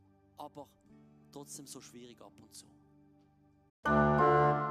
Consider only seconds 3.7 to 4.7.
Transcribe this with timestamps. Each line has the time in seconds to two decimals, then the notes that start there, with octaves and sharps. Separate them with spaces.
3.85 D2 D4
4.18 D3 F4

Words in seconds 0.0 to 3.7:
aber trotzdem so schwierig ab und zu.